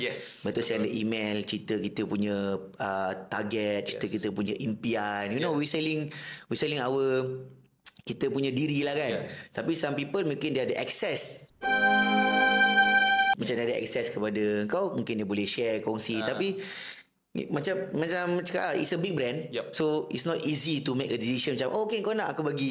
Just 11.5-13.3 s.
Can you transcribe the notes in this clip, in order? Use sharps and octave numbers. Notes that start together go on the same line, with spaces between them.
D#3 G#3 C4 G5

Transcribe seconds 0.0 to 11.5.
Yes. Betul send the email cerita kita punya uh, target, cerita Yes. kita punya impian. You know we selling we selling our kita punya diri lah kan. Yes. Tapi some people mungkin dia ada access.